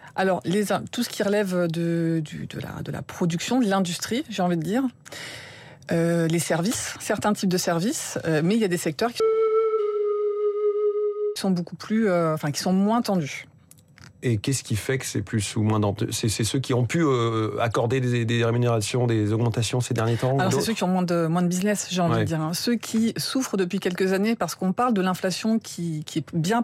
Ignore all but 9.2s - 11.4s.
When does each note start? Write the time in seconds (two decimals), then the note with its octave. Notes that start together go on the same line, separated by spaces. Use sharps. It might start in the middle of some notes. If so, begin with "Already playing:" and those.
Already playing: A4
9.78 G#4